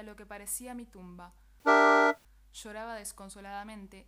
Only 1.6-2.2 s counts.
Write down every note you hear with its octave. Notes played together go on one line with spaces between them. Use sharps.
D4 G4 A#4 E5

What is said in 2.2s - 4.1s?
Lloraba desconsoladamente